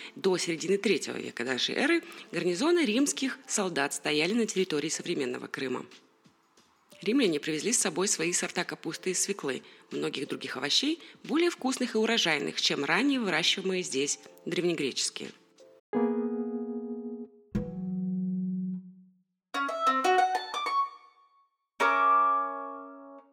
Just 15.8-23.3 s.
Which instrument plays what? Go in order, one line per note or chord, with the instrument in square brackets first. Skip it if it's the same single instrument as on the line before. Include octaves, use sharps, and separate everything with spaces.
[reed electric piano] A#3 B3 G#4
[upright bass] E3 F#3
[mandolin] C#4
E5
C4
F#4
F#5
A5
D6
C#6
C#4 A#4 E5 D6